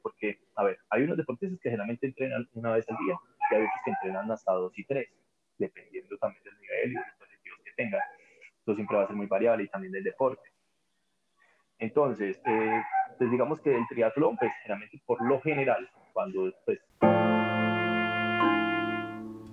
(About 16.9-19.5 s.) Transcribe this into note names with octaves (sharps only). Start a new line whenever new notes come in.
A2 F3 F4 A4 D5 G5
D4 E4 C6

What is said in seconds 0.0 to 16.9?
porque, a ver, hay unos deportistas que generalmente entrenan una vez al día y hay otros que entrenan hasta dos y tres, dependiendo también del nivel y de los objetivos que tengan. Esto siempre va a ser muy variable y también del deporte. Entonces, eh, pues digamos que el triatlón, pues generalmente por lo general, cuando pues